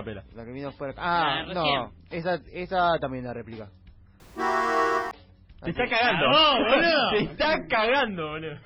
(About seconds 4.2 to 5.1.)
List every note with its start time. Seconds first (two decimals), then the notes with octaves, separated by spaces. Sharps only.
4.38 A#3 E4 F#4 G4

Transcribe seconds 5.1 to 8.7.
Se está cagando. Boludo. Se está cagando, boludo.